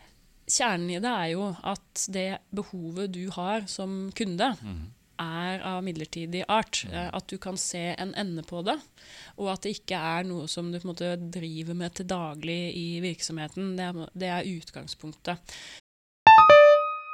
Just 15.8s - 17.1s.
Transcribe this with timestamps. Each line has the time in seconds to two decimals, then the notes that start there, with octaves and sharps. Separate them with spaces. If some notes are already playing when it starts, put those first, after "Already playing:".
16.27 A5
16.38 D#6
16.50 D5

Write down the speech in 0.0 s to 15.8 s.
Kjernen i det er jo at det behovet du har som kunde, mm. er av midlertidig art. Mm. At du kan se en ende på det, og at det ikke er noe som du på en måte driver med til daglig i virksomheten. Det er, det er utgangspunktet.